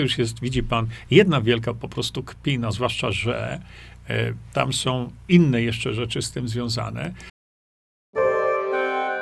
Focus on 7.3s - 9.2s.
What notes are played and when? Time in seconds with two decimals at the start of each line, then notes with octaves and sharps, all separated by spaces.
8.15 G3 G4 A4 C5 D5 D#5
8.72 C4 F#5 G5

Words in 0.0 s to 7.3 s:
już jest, widzi pan, jedna wielka po prostu kpina, zwłaszcza, że tam są inne jeszcze rzeczy z tym związane,